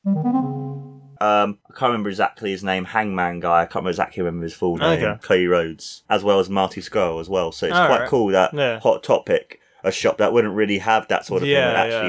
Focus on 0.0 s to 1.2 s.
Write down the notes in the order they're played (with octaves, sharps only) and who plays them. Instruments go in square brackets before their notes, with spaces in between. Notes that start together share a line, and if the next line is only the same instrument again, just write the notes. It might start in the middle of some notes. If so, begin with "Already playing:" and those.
[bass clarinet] G3
D#3
B3
C4
C#3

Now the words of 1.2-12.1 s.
Um, I can't remember exactly his name. Hangman guy. I can't remember exactly remember his full name. Okay. Cody Rhodes, as well as Marty Scurll as well. So it's quite right. cool that Yeah. Hot Topic, a shop that wouldn't really have that sort of thing, Yeah, would actually